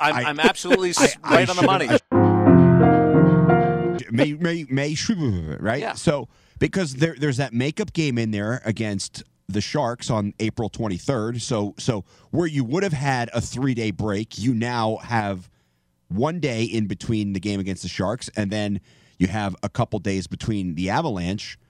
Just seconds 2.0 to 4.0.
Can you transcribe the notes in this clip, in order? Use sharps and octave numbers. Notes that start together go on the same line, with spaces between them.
G#2 F3 C4
F2 C3 F3
A#3 D#4 A#4 F5
F2 C3 D#3
A#3 F4 A#4 F5
F3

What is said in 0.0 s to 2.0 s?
I'm, I- I'm absolutely I- I right on the money.